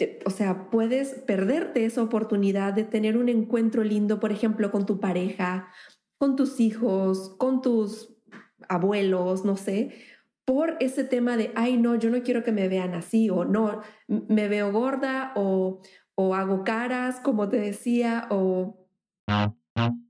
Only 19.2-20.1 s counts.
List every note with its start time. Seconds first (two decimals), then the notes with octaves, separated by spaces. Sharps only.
19.29 G#2
19.77 A#2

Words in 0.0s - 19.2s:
o sea, puedes perderte esa oportunidad de tener un encuentro lindo, por ejemplo, con tu pareja, con tus hijos, con tus abuelos, no sé, por ese tema de, ay, no, yo no quiero que me vean así, o no, me veo gorda, o, o hago caras, como te decía, o